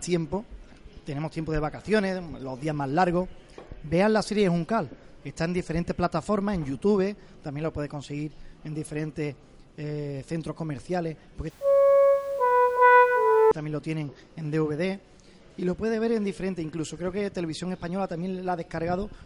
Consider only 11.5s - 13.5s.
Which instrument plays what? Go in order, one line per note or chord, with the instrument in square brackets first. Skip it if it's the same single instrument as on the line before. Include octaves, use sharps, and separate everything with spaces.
[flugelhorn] C#5
B4
B4
A4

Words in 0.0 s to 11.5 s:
tiempo, tenemos tiempo de vacaciones, los días más largos, vean la serie de Juncal Está en diferentes plataformas, en YouTube, también lo puede conseguir en diferentes eh, centros comerciales, porque